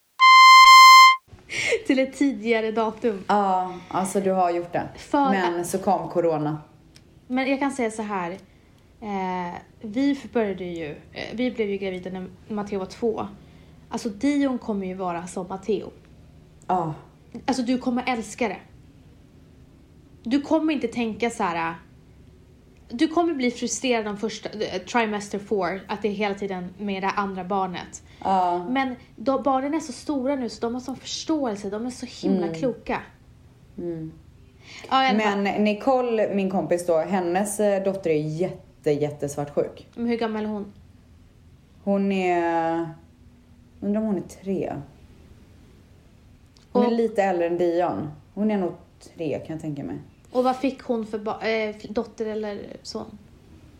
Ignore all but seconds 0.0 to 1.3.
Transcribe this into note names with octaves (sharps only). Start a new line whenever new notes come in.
C6
C6